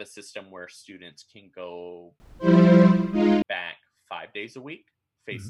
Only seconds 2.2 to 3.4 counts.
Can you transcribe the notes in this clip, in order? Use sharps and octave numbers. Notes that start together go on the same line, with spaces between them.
F3 G3 E4 C5
G#3 D#4 F4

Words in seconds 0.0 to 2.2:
a system where students can go